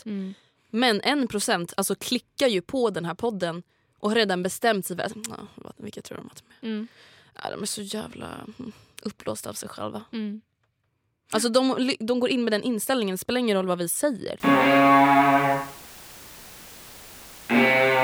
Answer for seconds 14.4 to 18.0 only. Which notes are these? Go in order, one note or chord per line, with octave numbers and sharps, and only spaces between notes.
C#3
C3
C#3
A#2
C3